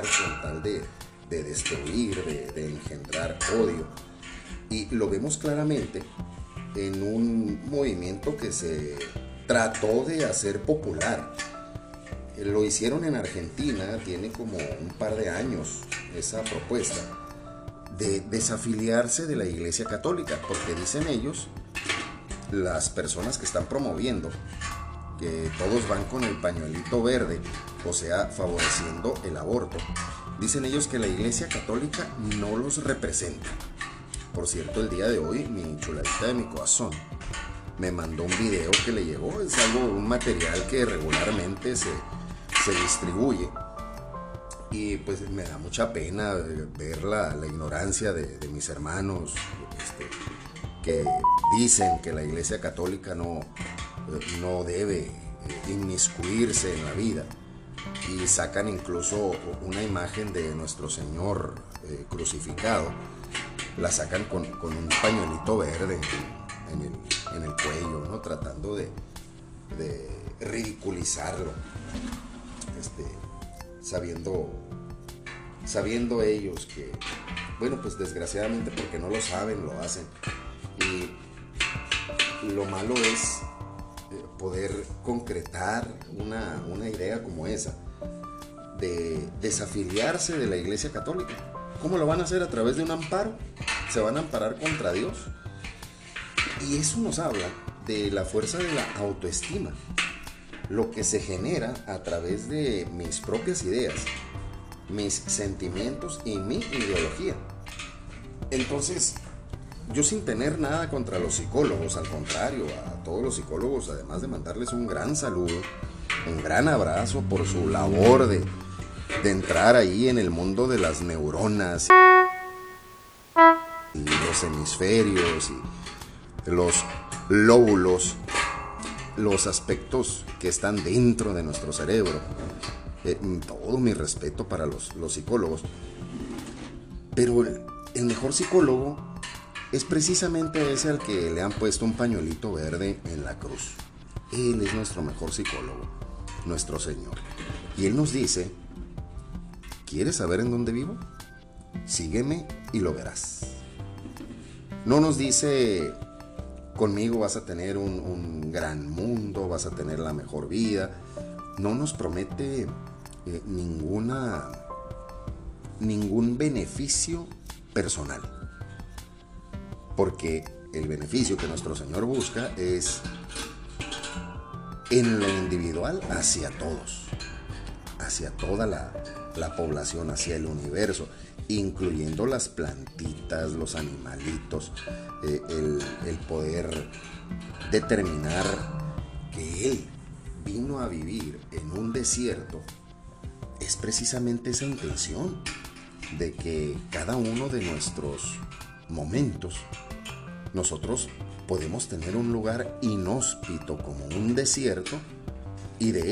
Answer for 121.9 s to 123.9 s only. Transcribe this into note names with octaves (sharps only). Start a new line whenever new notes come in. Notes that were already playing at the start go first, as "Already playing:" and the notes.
Already playing: F#4
E4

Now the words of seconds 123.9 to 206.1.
y los hemisferios y los lóbulos los aspectos que están dentro de nuestro cerebro. Eh, todo mi respeto para los, psicólogos. Pero el, mejor psicólogo es precisamente ese al que le han puesto un pañuelito verde en la cruz. Él es nuestro mejor psicólogo, nuestro Señor. Y Él nos dice, ¿quieres saber en dónde vivo? Sígueme y lo verás. No nos dice, conmigo vas a tener un, gran mundo, vas a tener la mejor vida. No nos promete eh, ninguna, ningún beneficio personal. Porque el beneficio que nuestro Señor busca es en lo individual hacia todos, hacia toda la, la población, hacia el universo incluyendo las plantitas, los animalitos, eh, el, poder determinar que Él vino a vivir en un desierto, es precisamente esa intención de que cada uno de nuestros momentos, nosotros podemos tener un lugar inhóspito como un desierto y de